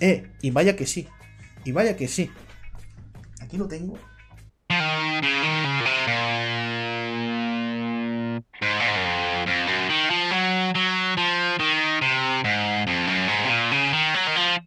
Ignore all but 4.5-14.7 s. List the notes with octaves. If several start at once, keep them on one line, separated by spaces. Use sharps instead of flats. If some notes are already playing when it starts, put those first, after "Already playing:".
F3
D#3
C#3
D#3
C#3
A#2
C3
A#2
G#2
A#2
G#2
F#2
F2
F2
F#2
D#3
F3
F#3
F#3
F3
D#3
C3
G#2
F2
F#2
G#2
C3
A#2
C#3
D#3
F#3
D#3
F3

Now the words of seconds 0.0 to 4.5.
Eh, y vaya que sí. Y vaya que sí. Aquí lo tengo.